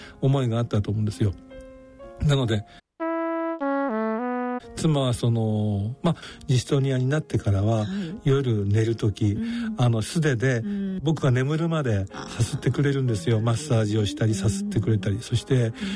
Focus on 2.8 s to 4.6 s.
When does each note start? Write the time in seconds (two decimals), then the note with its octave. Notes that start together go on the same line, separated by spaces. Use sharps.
3.01 E4
3.61 C#4
3.90 A3
4.19 B3